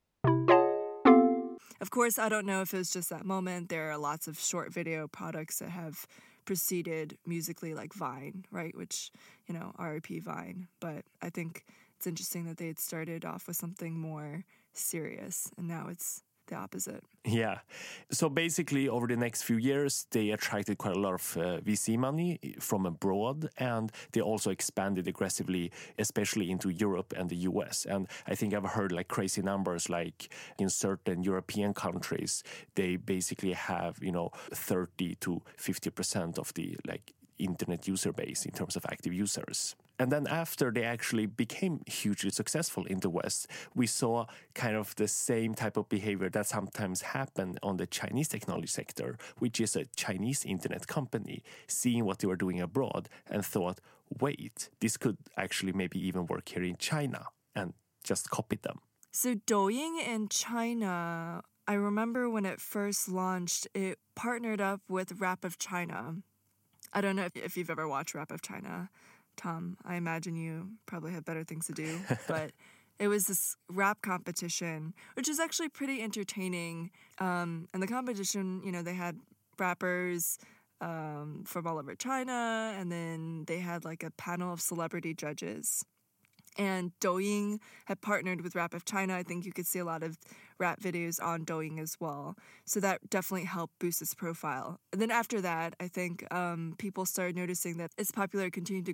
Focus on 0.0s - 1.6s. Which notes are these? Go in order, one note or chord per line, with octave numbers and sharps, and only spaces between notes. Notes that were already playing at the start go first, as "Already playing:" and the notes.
C3 E4
F4 G#4 C#5 D#5 F#5 A5
B3 C4 F4 G4 A4 F5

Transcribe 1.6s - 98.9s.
Of course, I don't know if it was just that moment. There are lots of short video products that have preceded musically, like Vine, right? Which, you know, RIP Vine. But I think it's interesting that they had started off with something more serious and now it's the opposite. Yeah. So basically, over the next few years, they attracted quite a lot of uh, VC money from abroad, and they also expanded aggressively, especially into Europe and the US. And I think I've heard like crazy numbers, like in certain European countries, they basically have you know 30 to 50 percent of the like internet user base in terms of active users. And then after they actually became hugely successful in the West, we saw kind of the same type of behavior that sometimes happened on the Chinese technology sector, which is a Chinese internet company seeing what they were doing abroad and thought, wait, this could actually maybe even work here in China and just copied them. So Douyin in China, I remember when it first launched, it partnered up with Rap of China. I don't know if, if you've ever watched Rap of China. Tom, I imagine you probably have better things to do, but it was this rap competition, which is actually pretty entertaining. Um, and the competition, you know, they had rappers um, from all over China, and then they had like a panel of celebrity judges and Douyin had partnered with Rap of China. I think you could see a lot of rap videos on Douyin as well. So that definitely helped boost its profile. And then after that, I think um, people started noticing that its popularity continued to